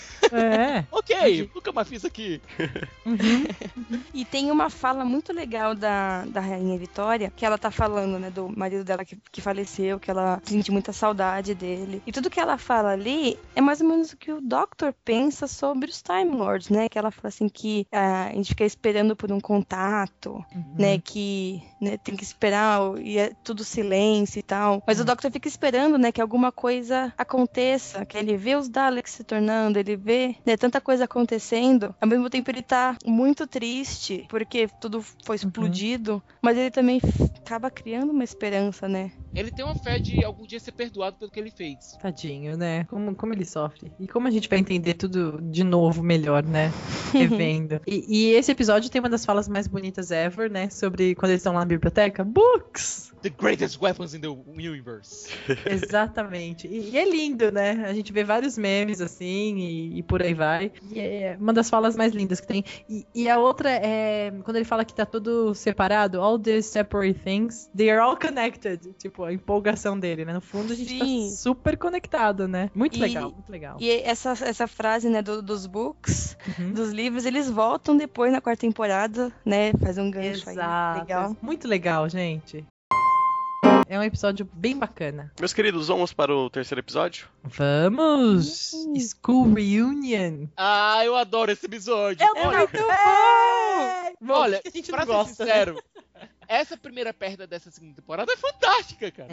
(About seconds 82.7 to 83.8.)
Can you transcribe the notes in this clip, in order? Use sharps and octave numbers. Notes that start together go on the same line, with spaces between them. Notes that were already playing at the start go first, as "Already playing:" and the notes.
C6
G3 A#3 C4 G#4 D#5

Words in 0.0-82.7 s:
É. ok, nunca mais fiz aqui. E tem uma fala muito legal da, da Rainha Vitória, que ela tá falando, né, do marido dela que, que faleceu, que ela sente muita saudade dele. E tudo que ela fala ali é mais ou menos o que o Doctor pensa sobre os Time Lords, né? Que ela fala assim que ah, a gente fica esperando por um contato, né? Que né, tem que esperar e é tudo silêncio e tal. Mas o Doctor fica esperando, né, que alguma coisa aconteça, que ele vê os Daleks se tornando, ele vê né, tanta coisa acontecendo. Ao mesmo tempo ele tá muito triste porque tudo foi explodido, mas ele também acaba criando uma esperança, né? Ele tem uma fé de algum dia ser perdoado pelo que ele fez. Tadinho, né? Como, como ele sofre. E como a gente vai entender tudo de novo melhor, né? Revendo. e, e esse episódio tem uma das falas mais bonitas ever, né? Sobre quando eles estão lá na biblioteca. Books! The greatest weapons in the universe. Exatamente. E, e é lindo, né? A gente vê vários memes assim e, e por aí vai. E é uma das falas mais lindas que tem. E, e a outra é quando ele fala que tá tudo separado, all these separate things, they are all connected. Tipo, a empolgação dele, né? No fundo a gente Sim. tá super conectado, né? Muito E- legal, muito legal. E essa, essa frase, né, do- dos books, Uhum. dos livros, eles voltam depois na quarta temporada, né? Faz um gancho aí. Exato. Legal. Muito legal, gente.